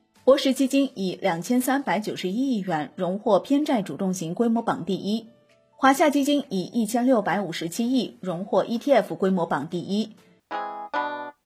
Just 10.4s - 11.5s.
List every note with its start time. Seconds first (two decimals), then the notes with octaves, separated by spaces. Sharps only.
10.51 E3 G#3 C4 G#4
10.94 B2 B3 D4